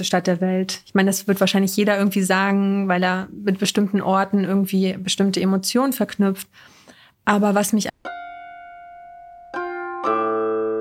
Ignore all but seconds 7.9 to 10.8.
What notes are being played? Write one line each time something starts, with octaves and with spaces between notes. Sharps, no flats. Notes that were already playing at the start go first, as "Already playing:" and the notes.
F5 F#5
F4 G5
A2 E5 D6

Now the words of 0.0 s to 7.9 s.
Stadt der Welt. Ich meine, das wird wahrscheinlich jeder irgendwie sagen, weil er mit bestimmten Orten irgendwie bestimmte Emotionen verknüpft. Aber was mich